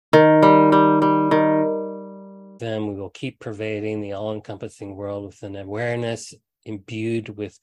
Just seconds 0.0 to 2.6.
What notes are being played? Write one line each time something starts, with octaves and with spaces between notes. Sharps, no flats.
D#3
G3
G3
G3
D#3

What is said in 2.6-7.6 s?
them, we will keep pervading the all encompassing world with an awareness imbued with